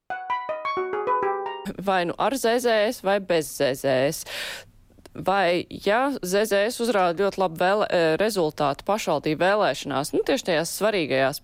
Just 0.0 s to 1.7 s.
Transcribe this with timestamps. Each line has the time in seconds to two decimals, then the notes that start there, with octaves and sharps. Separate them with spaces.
0.10 F#5
0.30 B5
0.49 D#5
0.65 C#6
0.77 F#4
0.93 G#4
1.07 B4
1.23 G4
1.46 A#5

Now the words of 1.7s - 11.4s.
vai nu ar ZZS vai bez ZZS. Vai, ja ZZS uzrāda ļoti labu vēl, e, rezultātu pašvaldību vēlēšanās, nu, tieši tajās svarīgajās